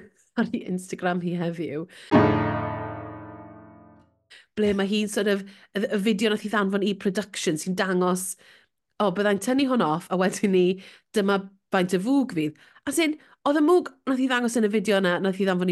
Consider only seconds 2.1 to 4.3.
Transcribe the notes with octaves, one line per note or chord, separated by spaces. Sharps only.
F2 A2 D3 D#4 G#4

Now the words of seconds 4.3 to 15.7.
ble mae hi'n sort of, y, y fideo nath i ddanfon i production sy'n dangos, o, oh, byddai'n tynnu hwn off, a wedyn ni, dyma faint y fwg fydd. As in, Oedd y mwg, nath i ddangos yn y fideo yna, nath i ddanfon